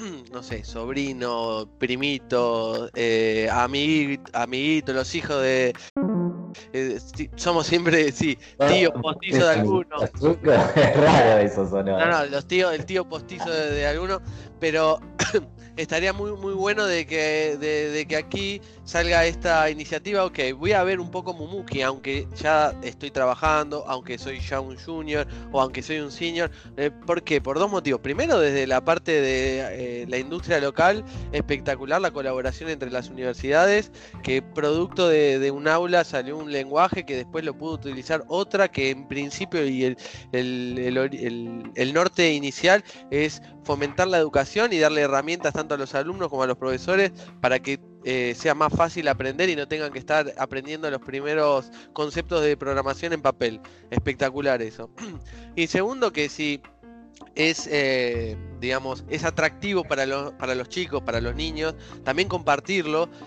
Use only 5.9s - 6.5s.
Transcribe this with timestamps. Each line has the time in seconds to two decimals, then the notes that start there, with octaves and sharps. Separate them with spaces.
5.97 C#4
6.02 F#3
6.08 A3
6.14 F3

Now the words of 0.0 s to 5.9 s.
no sé, sobrinos, primitos, eh, amiguitos, los hijos de...